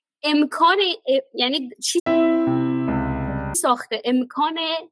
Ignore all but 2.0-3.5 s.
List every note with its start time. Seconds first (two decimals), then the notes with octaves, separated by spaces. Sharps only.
2.06 C4 E4 E5
2.47 C3
2.88 C#2
3.28 G3